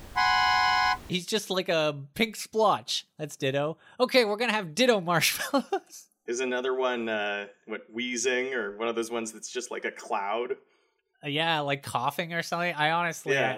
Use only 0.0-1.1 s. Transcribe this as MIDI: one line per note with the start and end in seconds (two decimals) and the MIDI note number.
0.17 0.92 78
0.17 0.92 80
0.17 0.92 83
0.17 0.92 84